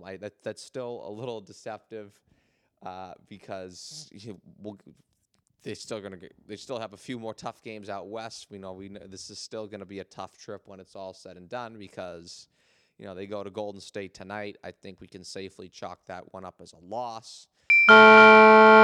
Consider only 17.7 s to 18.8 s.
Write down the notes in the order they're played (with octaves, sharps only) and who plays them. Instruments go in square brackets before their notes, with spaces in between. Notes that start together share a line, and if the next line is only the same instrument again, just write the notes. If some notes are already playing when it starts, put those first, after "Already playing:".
Already playing: [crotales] D7
[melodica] A3 [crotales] F6
[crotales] F6